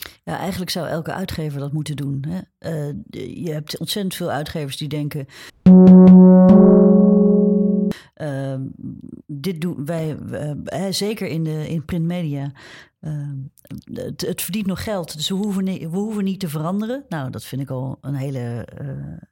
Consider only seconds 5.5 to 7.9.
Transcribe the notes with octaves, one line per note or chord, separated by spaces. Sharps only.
F#3
F#3
F#3
G#3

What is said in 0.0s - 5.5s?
Ja, eigenlijk zou elke uitgever dat moeten doen. Hè? Uh, je hebt ontzettend veel uitgevers die denken: